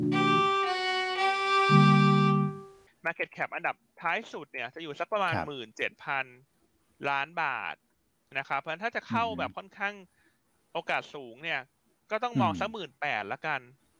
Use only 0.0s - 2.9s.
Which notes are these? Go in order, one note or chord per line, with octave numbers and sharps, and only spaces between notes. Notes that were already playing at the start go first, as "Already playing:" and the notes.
Already playing: C3 E3 A3 D4 F#4
G4
F#4
G4
D3 G3 A#3